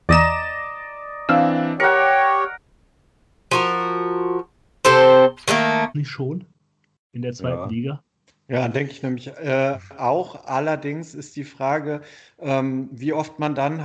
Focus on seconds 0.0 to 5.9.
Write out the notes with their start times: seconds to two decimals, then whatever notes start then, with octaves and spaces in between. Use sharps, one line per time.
0.09 E2 D5 D#5 A#5 E7
1.29 E3 C4 D4 F5 E6
1.80 G4 A#4 C#5 F#5 C#7
3.51 F3 F#4 A#4
4.85 C3 C4 A4 C5
5.48 D#3 F#3 A3 A#3